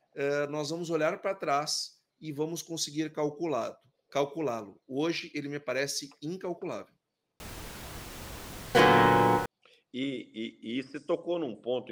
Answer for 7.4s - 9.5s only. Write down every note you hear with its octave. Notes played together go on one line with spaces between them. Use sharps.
A#2 D3 F3 F#3 A#3 B3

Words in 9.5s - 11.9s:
E, e, e você tocou num ponto